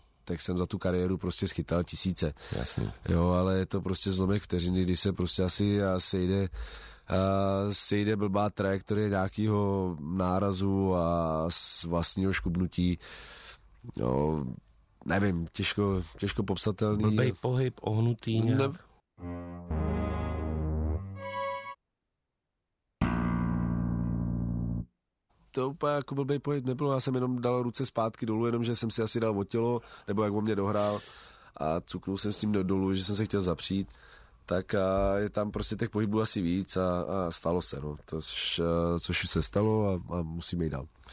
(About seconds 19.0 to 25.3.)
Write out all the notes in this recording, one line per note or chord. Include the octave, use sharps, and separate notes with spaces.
F2
G#1 D#2 F#3 G#3
G2
C#5 B5 C#6
A#1 E2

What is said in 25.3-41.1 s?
to úplně jako blbej pohyb nebylo, já jsem jenom dal ruce zpátky dolů, jenom že jsem si asi dal o tělo, nebo jak o mě dohrál a cuknul jsem s tím dolů, že jsem se chtěl zapřít tak a je tam prostě těch pohybů asi víc a, a stalo se, no. Což, což se stalo a, a musíme jít dál.